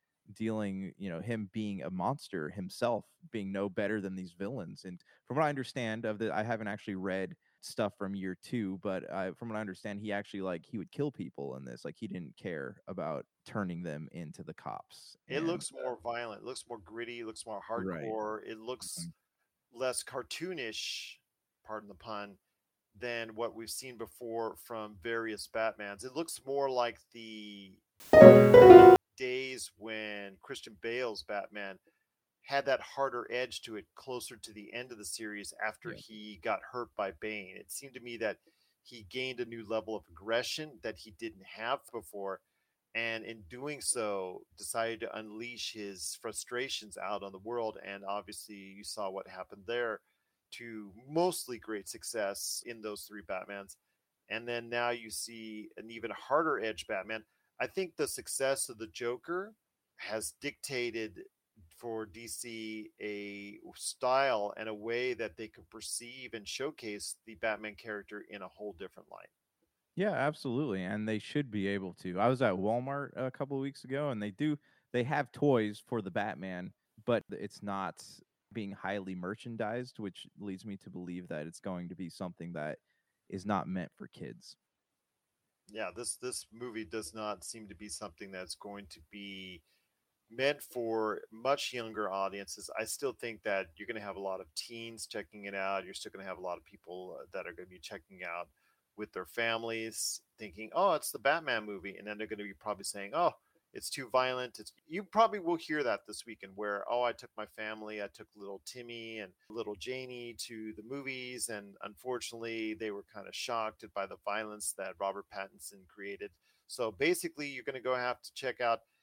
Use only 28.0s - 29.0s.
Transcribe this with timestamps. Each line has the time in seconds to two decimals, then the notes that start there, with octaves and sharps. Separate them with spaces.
28.13 D#5
28.21 B2 G#3 C#5
28.54 B4
28.62 F#4
28.70 F4
28.79 F#4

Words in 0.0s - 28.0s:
dealing, you know, him being a monster himself, being no better than these villains. And from what I understand of the I haven't actually read stuff from year two, but I, from what I understand, he actually like he would kill people in this. Like he didn't care about turning them into the cops. It And, looks uh, more violent. It looks more gritty. It looks more Right. hardcore. It looks less cartoonish, pardon the pun, than what we've seen before from various Batmans. It looks more like the